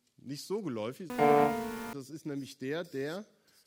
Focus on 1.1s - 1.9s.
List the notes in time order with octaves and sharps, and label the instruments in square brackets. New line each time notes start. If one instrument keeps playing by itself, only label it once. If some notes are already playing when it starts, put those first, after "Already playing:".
Already playing: [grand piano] B3
[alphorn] D3 [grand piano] A#3
[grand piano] A3
A#3